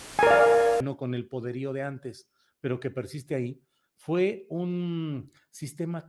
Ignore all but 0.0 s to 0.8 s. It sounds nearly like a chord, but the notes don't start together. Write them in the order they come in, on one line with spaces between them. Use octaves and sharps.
G#5 A#4 D5 F5